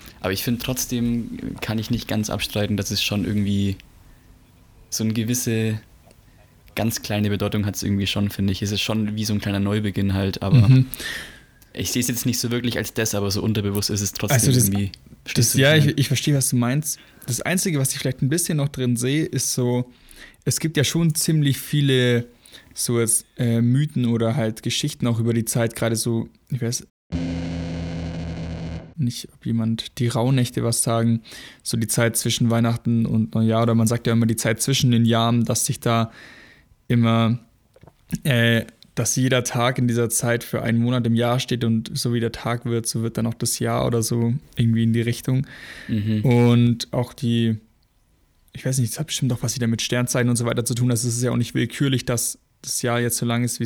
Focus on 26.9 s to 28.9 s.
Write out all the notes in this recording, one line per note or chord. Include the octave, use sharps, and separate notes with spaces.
D#1 E2 C4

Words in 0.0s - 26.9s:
aber ich finde trotzdem, kann ich nicht ganz abstreiten, dass es schon irgendwie so eine gewisse, ganz kleine Bedeutung hat es irgendwie schon, finde ich. Es ist schon wie so ein kleiner Neubeginn halt, aber Mhm. Ich sehe es jetzt nicht so wirklich als das, aber so unterbewusst ist es trotzdem Also das- irgendwie. Das, ja, ich, ich verstehe, was du meinst. Das Einzige, was ich vielleicht ein bisschen noch drin sehe, ist so, es gibt ja schon ziemlich viele so jetzt äh, Mythen oder halt Geschichten auch über die Zeit, gerade so, ich weiß